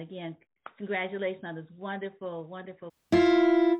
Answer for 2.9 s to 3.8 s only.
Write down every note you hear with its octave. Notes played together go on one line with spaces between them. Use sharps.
E4 F4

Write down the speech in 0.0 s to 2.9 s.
again, congratulations on this wonderful, wonderful